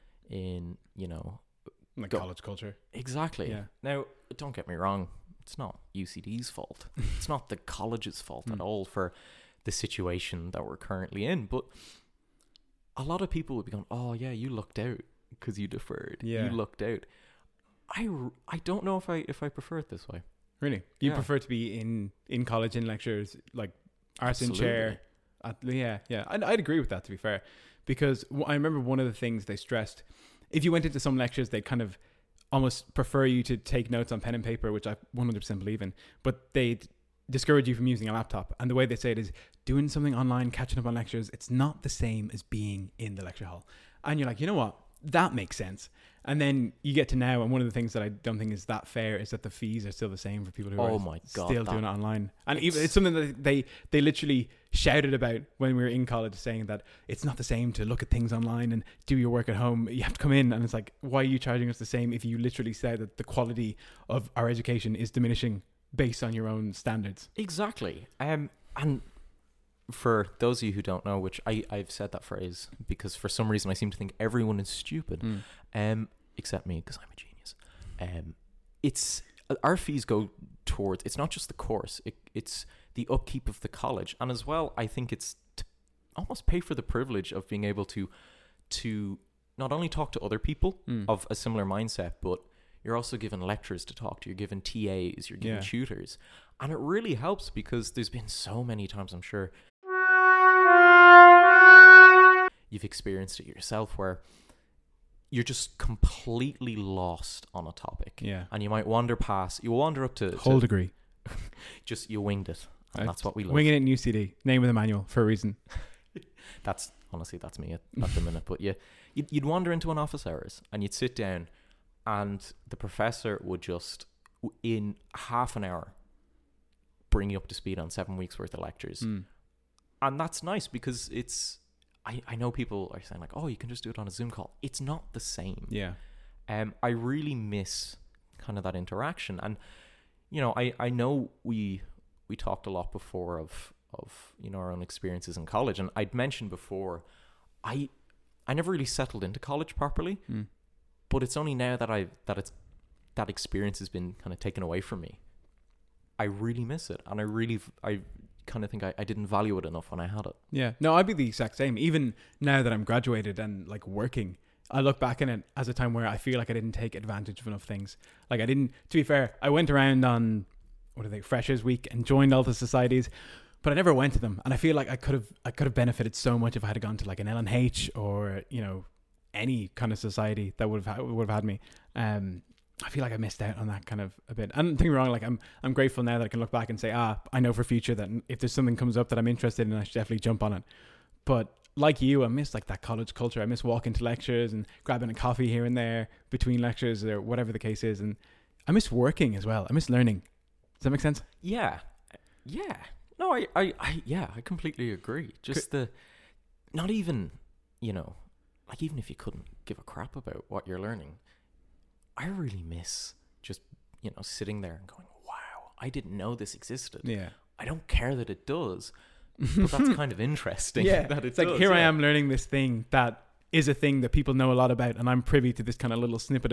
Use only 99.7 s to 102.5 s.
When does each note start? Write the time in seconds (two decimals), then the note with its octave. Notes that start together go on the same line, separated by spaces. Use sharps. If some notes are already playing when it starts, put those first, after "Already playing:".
99.85 F#4
100.64 F4
101.43 F#4